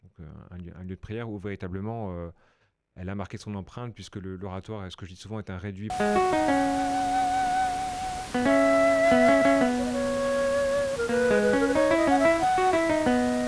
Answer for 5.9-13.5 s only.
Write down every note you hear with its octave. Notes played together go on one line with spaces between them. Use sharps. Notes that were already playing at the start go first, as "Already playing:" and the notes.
Already playing: F#5
G#3
F#4
D#4
C#4
B3
C#4 E5
B3
C#4
C#4
B3
C#5
D#5
C#5
A#4
A#3 B4
G#3
B4
C#4
A#4
B4
D#4 C#5
E4
D#5
C#4 F#5
E5
E4
F#5
F#4
E4 E5
D#4
B3 D#5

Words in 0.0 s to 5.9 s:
euh, un, un, lieu de prière où véritablement euh, elle a marqué son empreinte, puisque l'oratoire, ce que je dis souvent, est un réduit